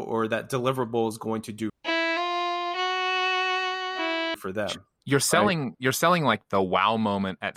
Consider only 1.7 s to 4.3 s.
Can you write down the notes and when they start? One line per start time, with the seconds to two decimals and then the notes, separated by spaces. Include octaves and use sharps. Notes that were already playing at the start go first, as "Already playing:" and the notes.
1.85 E4
2.16 F4
2.76 F#4
3.97 E4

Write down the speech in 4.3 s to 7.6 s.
for them. you're selling you're selling like the wow moment at